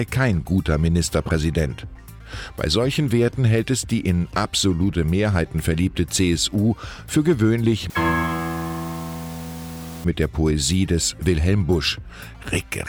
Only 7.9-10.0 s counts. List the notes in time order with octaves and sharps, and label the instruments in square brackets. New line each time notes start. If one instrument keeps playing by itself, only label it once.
[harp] E2 C6 E6 G#6 C#7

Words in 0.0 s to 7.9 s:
kein guter Ministerpräsident. Bei solchen Werten hält es die in absolute Mehrheiten verliebte CSU für gewöhnlich